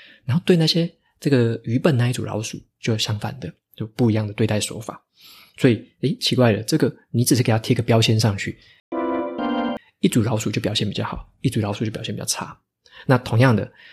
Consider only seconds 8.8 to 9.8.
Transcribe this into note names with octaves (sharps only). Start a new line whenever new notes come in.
C4 E4 F4 B4 D5
A#3 B3 D4 C5 F5 G5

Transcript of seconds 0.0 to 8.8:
然后对那些这个愚笨那一组老鼠就相反的，就不一样的对待手法。所以，诶，奇怪了，这个你只是给它贴个标签上去，